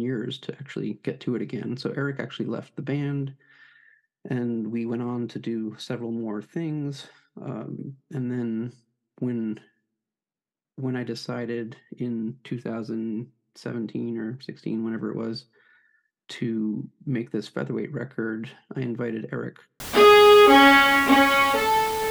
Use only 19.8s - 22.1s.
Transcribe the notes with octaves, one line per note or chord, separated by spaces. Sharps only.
G#4
C#4
C#4
A4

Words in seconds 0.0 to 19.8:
years to actually get to it again. So Eric actually left the band, and we went on to do several more things. Um, and then when when I decided in 2017 or 16, whenever it was, to make this featherweight record, I invited Eric